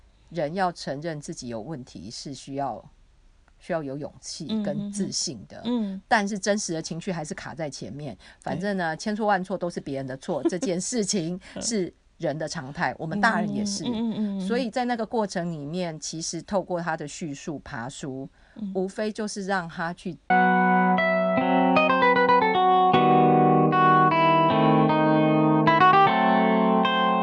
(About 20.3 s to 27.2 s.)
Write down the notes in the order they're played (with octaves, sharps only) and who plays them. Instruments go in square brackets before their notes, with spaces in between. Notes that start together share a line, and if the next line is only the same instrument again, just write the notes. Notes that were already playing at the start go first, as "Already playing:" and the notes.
Already playing: [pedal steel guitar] F#3 B3 F#5
E5
F#3 C4
D#5
C5
B4
B4
B4
A4
F#4
D#3 G3 B3 F#4
F#4
E4
D#3 A3 C4
D#4
E4
F#4
G4
F#3 A3 C4 A4
C5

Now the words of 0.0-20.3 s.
人要承认自己有问题是需要需要有勇气跟自信的。嗯，但是真实的情绪还是卡在前面。反正呢，千错万错都是别人的错，这件事情 是人的常态，我们大人也是。嗯嗯。所以在那个过程里面，其实透过他的叙述爬书，无非就是让他去。